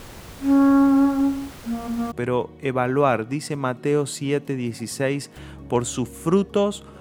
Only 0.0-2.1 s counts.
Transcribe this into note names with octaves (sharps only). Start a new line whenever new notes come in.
C#4
A#3
A#3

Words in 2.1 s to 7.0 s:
Pero evaluar, dice Mateo 7:16, por sus frutos